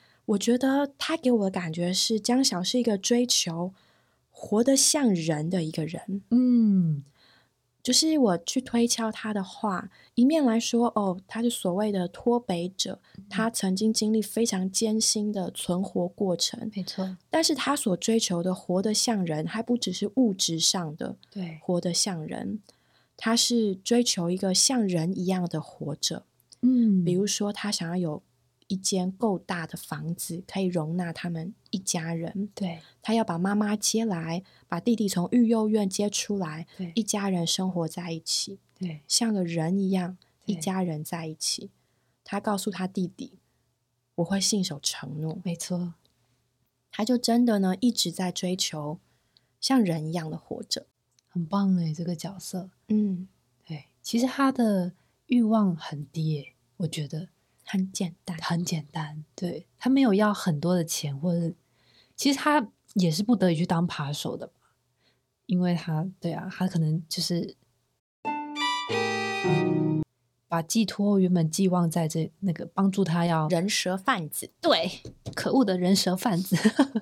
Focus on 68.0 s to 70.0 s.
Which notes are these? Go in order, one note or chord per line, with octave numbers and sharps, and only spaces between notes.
D4 A5
B5 D6
A2 G4 G#4 A#4 D#6
B2 D#3 F#3 F4 F#4